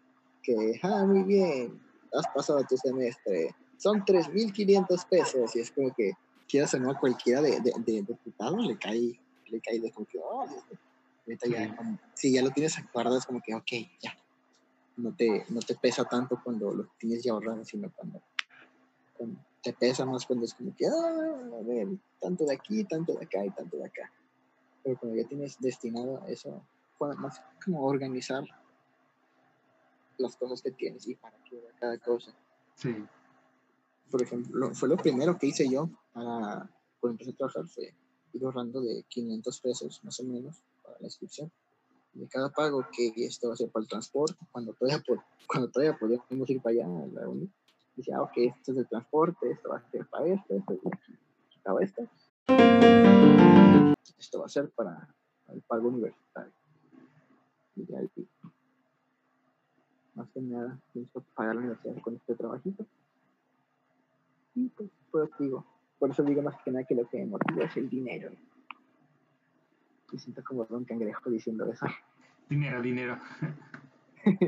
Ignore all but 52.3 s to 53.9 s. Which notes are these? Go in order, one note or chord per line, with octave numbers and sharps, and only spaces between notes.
C4
A#3
A#3
G3
D3
F3
G3
D3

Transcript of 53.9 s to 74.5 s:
esto va a ser para, el pago universitario. Y ya, más que nada, pienso pagar la universidad con este trabajito. Y pues, pues digo, por eso digo más que nada que lo que me motiva es el dinero. Me siento como Don Cangrejo diciendo eso. Dinero, dinero.